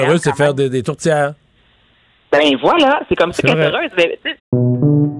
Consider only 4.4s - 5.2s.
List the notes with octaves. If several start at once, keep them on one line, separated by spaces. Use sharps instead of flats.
B2
D3